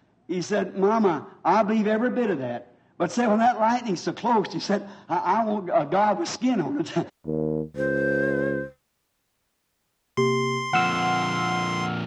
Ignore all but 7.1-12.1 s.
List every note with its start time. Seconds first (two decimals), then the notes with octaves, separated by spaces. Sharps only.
7.26 D#2
7.76 C#2 C5
10.17 C3 A#3 G4 C6
10.73 F2 A#2 F#5 E6 F6